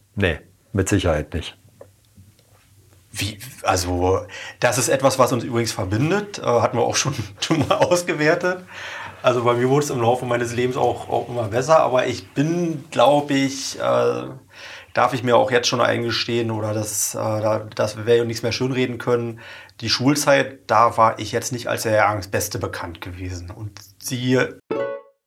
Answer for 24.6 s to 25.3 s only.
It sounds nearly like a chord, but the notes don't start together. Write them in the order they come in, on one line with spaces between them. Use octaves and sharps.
A4 C#5 B4